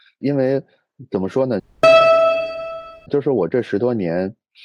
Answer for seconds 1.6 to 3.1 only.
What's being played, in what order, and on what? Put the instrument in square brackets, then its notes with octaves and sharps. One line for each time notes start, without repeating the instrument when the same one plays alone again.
[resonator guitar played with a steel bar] E5